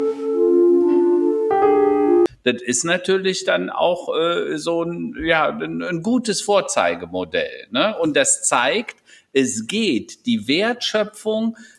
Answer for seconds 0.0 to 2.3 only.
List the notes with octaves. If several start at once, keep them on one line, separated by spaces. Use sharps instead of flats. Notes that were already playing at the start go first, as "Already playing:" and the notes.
Already playing: C#4 A4
F4
D4
A4
G4
D4 G#4
F4